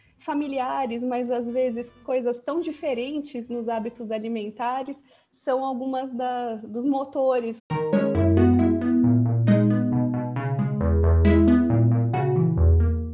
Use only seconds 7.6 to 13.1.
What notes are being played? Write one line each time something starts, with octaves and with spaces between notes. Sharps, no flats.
D#3 A#4 A#5
G#3 C#4 C#5
F#2 E4 E5
B3 F#4 F#5
F#5
G#3 E4 E5
B3
A#2
A#2
G#3 D#4 D#5
B3
B2
B2
C#3
G#3
E2
E2
G#3 E4 E5
B3
A#2
A#2
C#3 F#4 F#5
E3
E2
A#3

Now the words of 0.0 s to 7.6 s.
familiares, mas às vezes coisas tão diferentes nos hábitos alimentares, são algumas da, dos motores